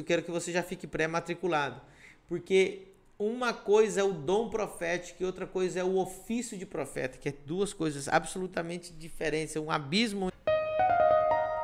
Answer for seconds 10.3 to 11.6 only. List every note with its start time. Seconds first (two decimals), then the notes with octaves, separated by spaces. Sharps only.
10.47 D#5
10.79 F#5
10.90 F5
11.00 D#5
11.11 D#5
11.31 A#5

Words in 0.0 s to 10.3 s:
quero que você já fique pré-matriculado. Porque uma coisa é o dom profético e outra coisa é o ofício de profeta, que é duas coisas absolutamente diferentes, é um abismo